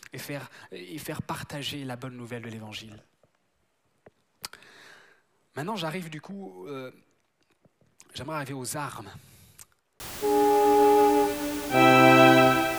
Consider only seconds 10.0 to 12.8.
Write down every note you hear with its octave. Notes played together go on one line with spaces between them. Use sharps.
D4 G#4
C3 E4 E5 G5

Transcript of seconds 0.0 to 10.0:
et faire, partager la bonne nouvelle de l'Évangile. Maintenant, j'arrive du coup, euh, j'aimerais arriver aux armes.